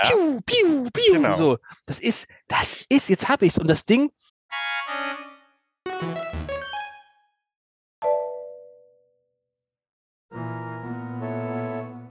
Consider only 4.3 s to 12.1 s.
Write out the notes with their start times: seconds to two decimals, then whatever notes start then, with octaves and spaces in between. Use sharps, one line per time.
4.52 F5 G#5 A#5 B5 C#6
4.87 C#4 D4 D#5
5.86 F#4
6.02 E3
6.16 E5
6.33 D#2
6.49 C#5
6.62 G6
6.73 G#5
8.02 B4 D5 E5 A5
10.32 A#2 E3 A#4
10.82 A#2 B3
11.21 E4 A4 C#5